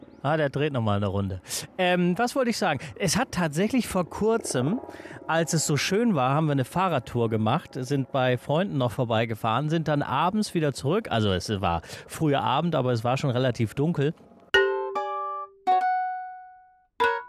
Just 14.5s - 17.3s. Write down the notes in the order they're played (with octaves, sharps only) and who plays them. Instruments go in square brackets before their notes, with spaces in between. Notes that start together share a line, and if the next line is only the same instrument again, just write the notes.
[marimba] G4 A#6 [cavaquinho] A4 C5 A5
[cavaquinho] D5 G#5 D6
F#4 C#5
F#5
[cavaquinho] A#4 C#5 [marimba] B5 F#6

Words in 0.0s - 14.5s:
Ah, der dreht nochmal eine Runde. Ähm, was wollte ich sagen? Es hat tatsächlich vor kurzem, als es so schön war, haben wir eine Fahrradtour gemacht, sind bei Freunden noch vorbeigefahren, sind dann abends wieder zurück. Also es war früher Abend, aber es war schon relativ dunkel.